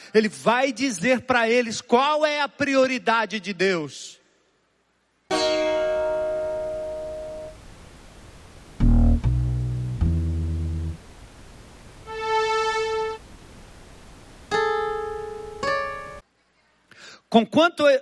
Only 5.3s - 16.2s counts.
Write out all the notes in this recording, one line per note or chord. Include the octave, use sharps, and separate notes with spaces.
A#3 D#4 F#4
D#1
B1
E2 D#3
A4
G#4 A4
C#5 D5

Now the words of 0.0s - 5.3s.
Ele vai dizer para eles qual é a prioridade de Deus.